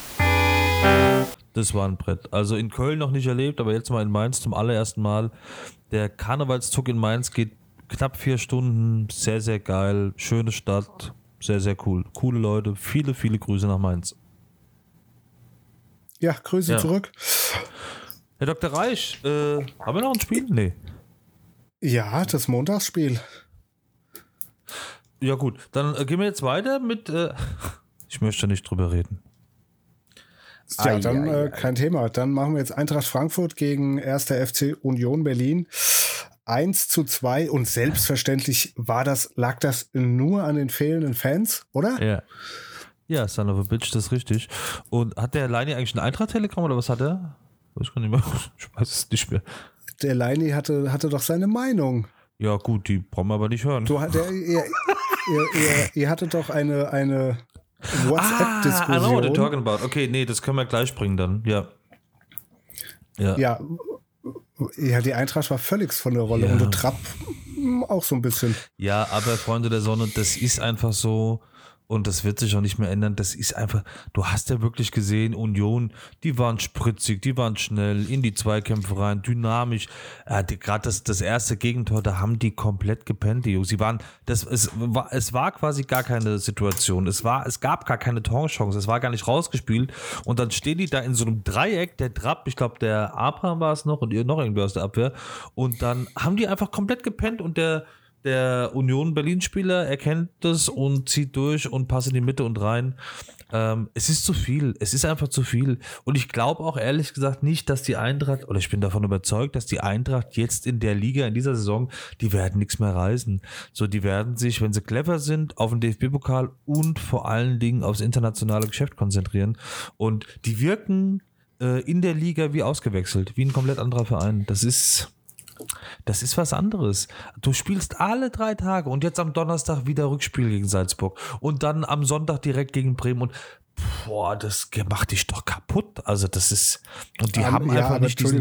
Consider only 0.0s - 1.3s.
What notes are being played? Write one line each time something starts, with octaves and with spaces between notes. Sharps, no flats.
F2 D4 G#4 B4
C3 G3